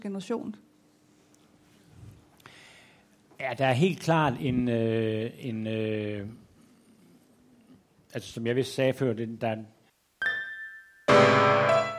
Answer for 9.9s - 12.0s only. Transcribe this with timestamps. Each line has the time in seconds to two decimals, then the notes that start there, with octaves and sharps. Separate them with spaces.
10.22 G6 A6
11.08 C#2 A2 C3 G#3 B4 D5
11.69 E5